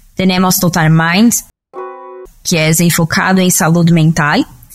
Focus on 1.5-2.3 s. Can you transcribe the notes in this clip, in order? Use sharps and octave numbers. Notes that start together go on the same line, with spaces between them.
C4 F#4 B4